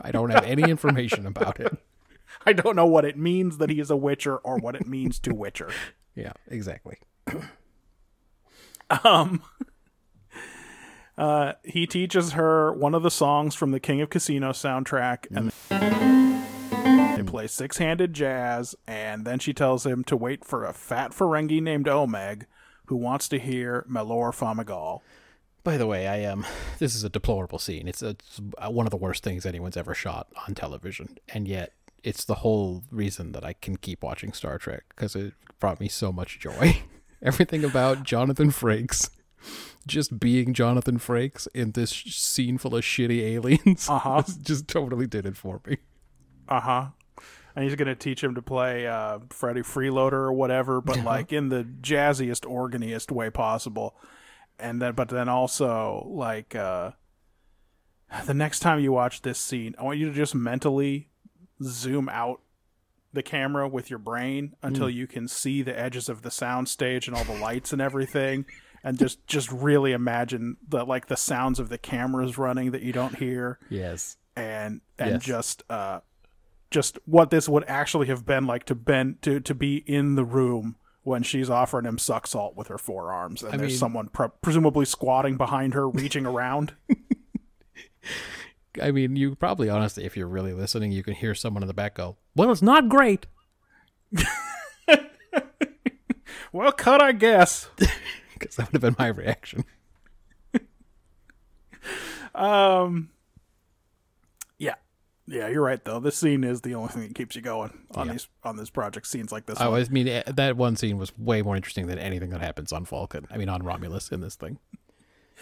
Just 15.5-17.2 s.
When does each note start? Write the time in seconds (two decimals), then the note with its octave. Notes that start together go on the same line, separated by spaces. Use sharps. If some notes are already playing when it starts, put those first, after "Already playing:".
15.71 G3
15.81 G#3
15.91 B3
16.01 C4
16.72 B3
16.85 C4
16.98 D4